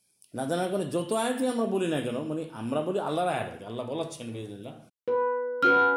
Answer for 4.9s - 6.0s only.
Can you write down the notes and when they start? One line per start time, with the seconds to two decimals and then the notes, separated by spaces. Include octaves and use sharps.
5.08 B4
5.63 C#4 F#4 B4 F6